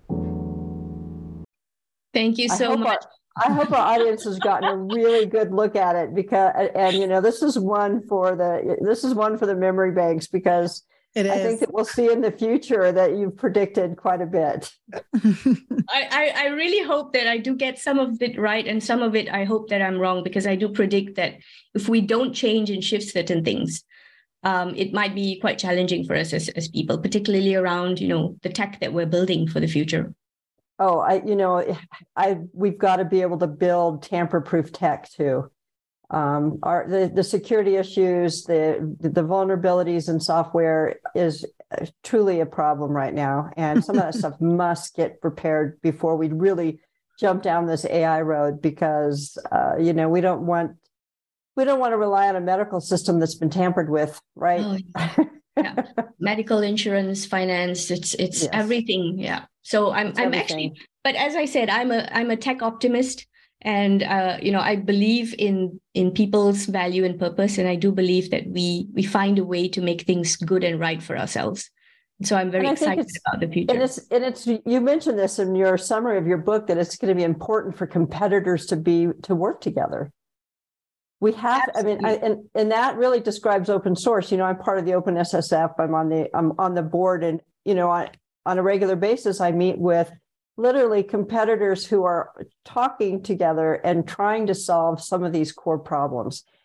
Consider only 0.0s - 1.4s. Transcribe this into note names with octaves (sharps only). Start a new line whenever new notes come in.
E2 D3 F#3 A3